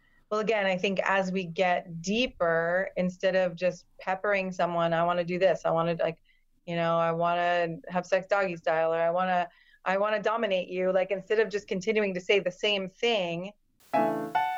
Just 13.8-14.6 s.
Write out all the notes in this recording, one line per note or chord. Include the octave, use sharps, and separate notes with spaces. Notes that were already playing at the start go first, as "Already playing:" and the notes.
C#3 E3 A3 D4 E5 G#5
F#5 A5